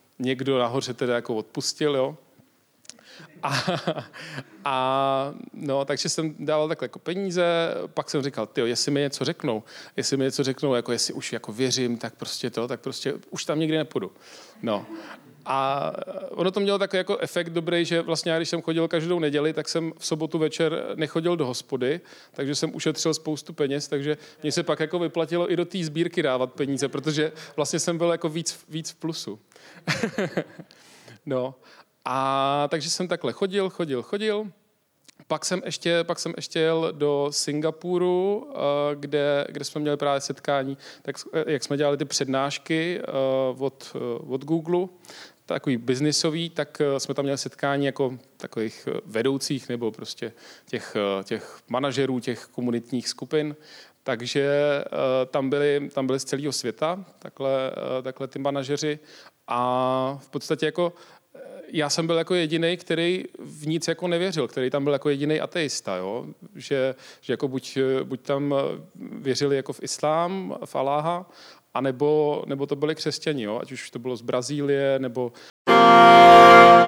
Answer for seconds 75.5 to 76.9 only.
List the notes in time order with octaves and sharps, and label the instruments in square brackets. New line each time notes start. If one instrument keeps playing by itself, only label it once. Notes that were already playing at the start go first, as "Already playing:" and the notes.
[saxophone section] C3 F3 A#3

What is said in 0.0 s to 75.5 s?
někdo nahoře teda jako odpustil, jo. A, a no, takže jsem dával takhle jako peníze, pak jsem říkal, ty, jestli mi něco řeknou, jestli mi něco řeknou, jako jestli už jako věřím, tak prostě to, tak prostě už tam nikdy nepůjdu. No. A ono to mělo takový jako efekt dobrý, že vlastně já, když jsem chodil každou neděli, tak jsem v sobotu večer nechodil do hospody, takže jsem ušetřil spoustu peněz, takže mě se pak jako vyplatilo i do té sbírky dávat peníze, protože vlastně jsem byl jako víc, víc v plusu. no. A takže jsem takhle chodil, chodil, chodil. Pak jsem ještě, pak jsem ještě jel do Singapuru, eh, kde, kde jsme měli právě setkání, tak eh, jak jsme dělali ty přednášky eh, od, od Google, takový biznisový, tak jsme tam měli setkání jako takových vedoucích nebo prostě těch, těch manažerů těch komunitních skupin. Takže tam byli, tam byli z celého světa, takhle, takhle ty manažeři a v podstatě jako já jsem byl jako jediný, který v nic jako nevěřil, který tam byl jako jediný ateista, jo? Že, že jako buď, buď tam věřili jako v islám, v Aláha, a nebo, nebo to byli křesťani, jo? ať už to bylo z Brazílie nebo,